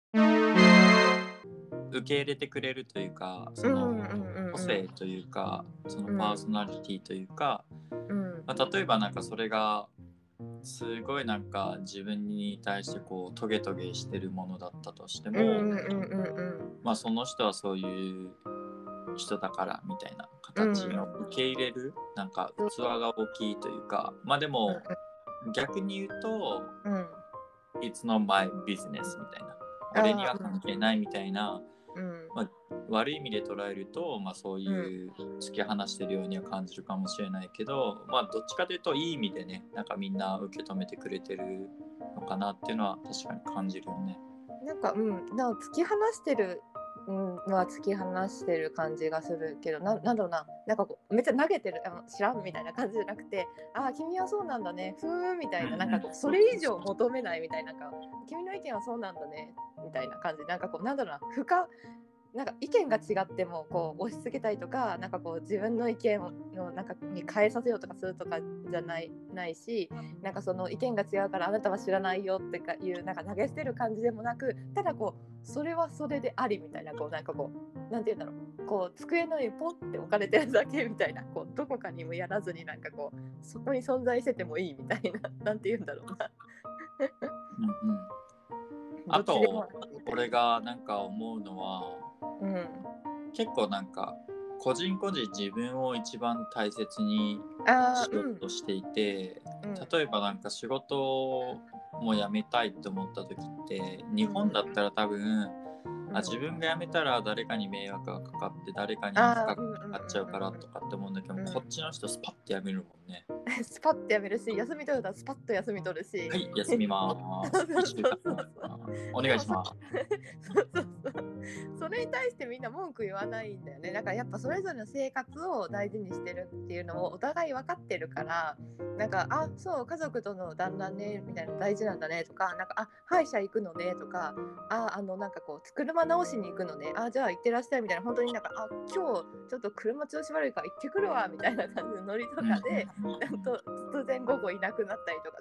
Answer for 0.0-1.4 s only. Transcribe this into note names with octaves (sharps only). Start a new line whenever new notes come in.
A3 D#4
F#3 A3 C5 D#5 C6 C7